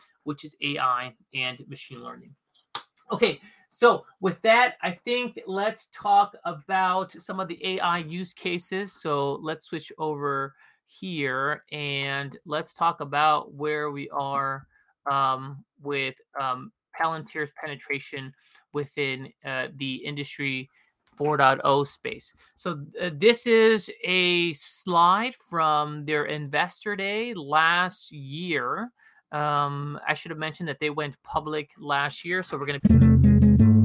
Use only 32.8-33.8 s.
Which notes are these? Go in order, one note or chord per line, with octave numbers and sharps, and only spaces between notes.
G#3
E2 C3 A3
A3
G#3
G#3
G#2 A3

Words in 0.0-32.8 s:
which is AI and machine learning. Okay, so with that, I think let's talk about some of the AI use cases. So let's switch over here and let's talk about where we are um, with um, Palantir's penetration within uh, the industry 4.0 space. So uh, this is a slide from their investor day last year. Um, I should have mentioned that they went public last year, so we're going to